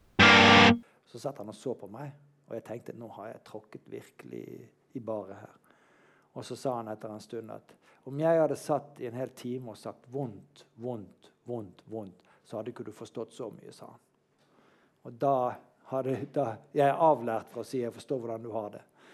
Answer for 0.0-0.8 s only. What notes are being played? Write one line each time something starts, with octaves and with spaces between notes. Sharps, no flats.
G2 A#3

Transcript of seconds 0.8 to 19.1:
Så satt han og så på meg, og jeg tenkte nå har jeg tråkket virkelig i baret her. Og så sa han etter en stund at om jeg hadde satt i en hel time og sagt vondt, vondt, vondt, vondt, så hadde ikke du forstått så mye, sa han. Og da hadde da, Jeg er avlært for å si jeg forstår hvordan du har det.